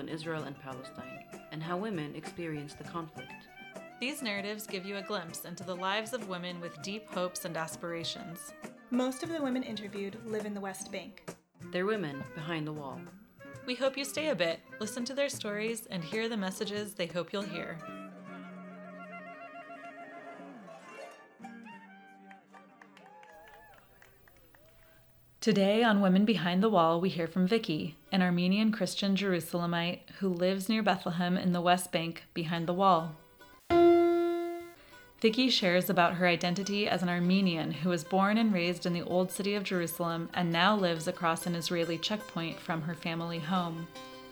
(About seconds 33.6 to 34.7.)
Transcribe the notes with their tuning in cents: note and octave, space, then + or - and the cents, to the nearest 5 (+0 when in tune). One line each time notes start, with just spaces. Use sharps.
F4 -30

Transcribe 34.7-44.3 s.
Vicky shares about her identity as an Armenian who was born and raised in the old city of Jerusalem and now lives across an Israeli checkpoint from her family home.